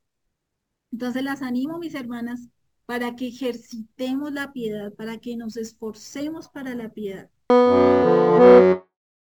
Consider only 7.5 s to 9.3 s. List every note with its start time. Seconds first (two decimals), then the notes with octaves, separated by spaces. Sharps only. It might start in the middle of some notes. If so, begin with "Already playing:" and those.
Already playing: B3
7.67 F#2
8.02 D3 F3
8.37 F#2 B3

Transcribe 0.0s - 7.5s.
Entonces las animo, mis hermanas, para que ejercitemos la piedad, para que nos esforcemos para la piedad.